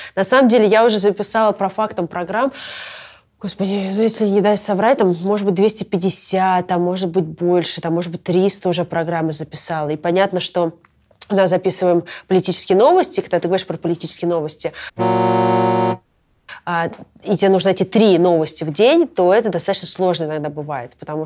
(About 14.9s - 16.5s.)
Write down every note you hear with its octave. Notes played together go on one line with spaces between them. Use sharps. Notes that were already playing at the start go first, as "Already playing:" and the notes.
A#2 F#3